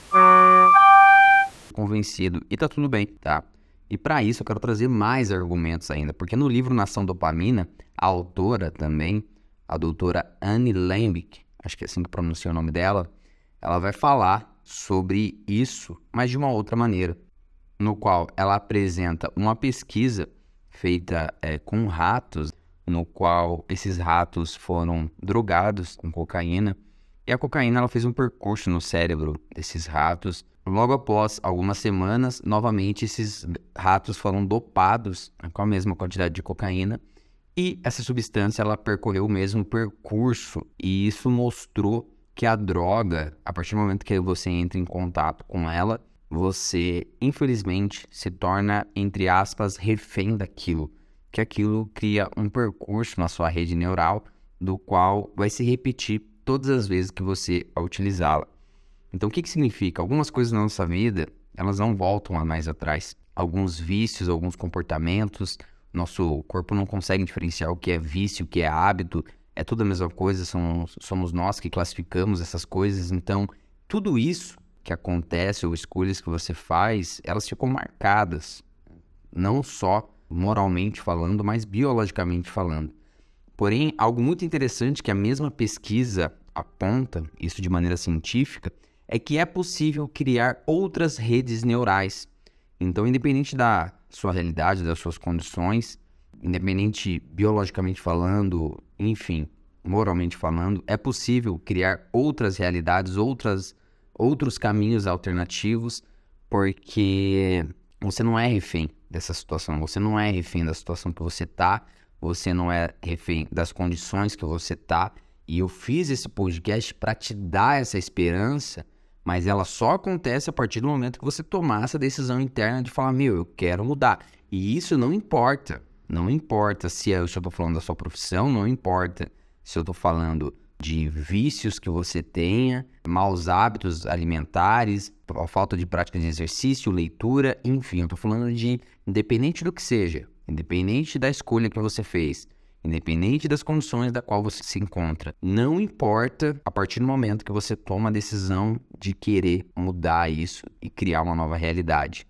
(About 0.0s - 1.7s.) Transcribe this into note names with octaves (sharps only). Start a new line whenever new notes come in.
F#3 D6
G5